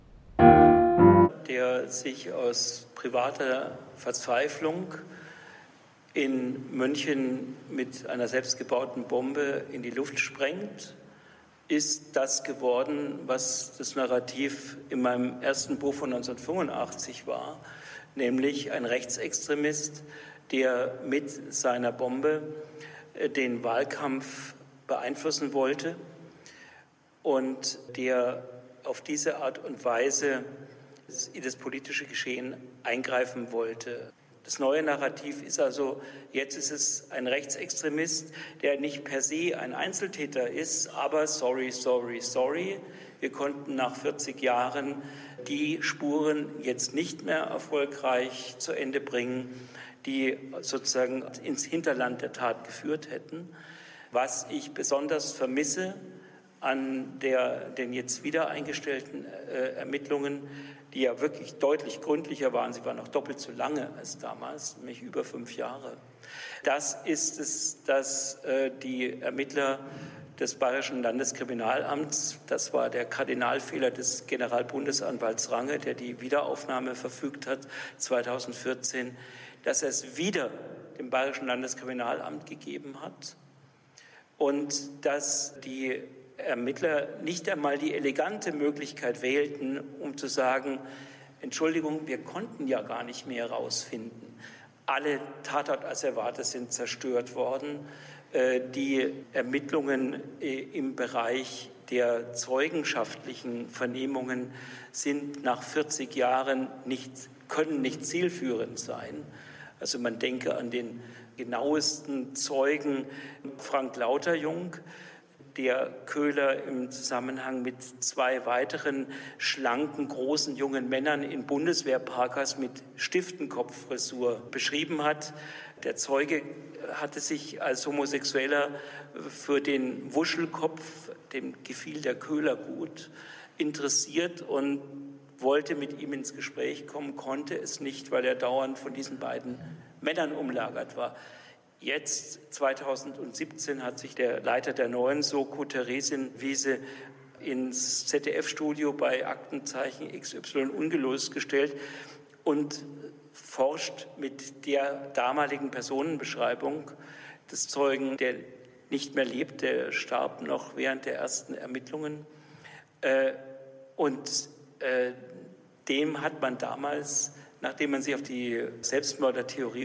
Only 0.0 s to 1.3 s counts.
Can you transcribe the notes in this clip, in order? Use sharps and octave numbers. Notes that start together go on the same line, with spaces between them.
D#2 D#3 F4
G2 F3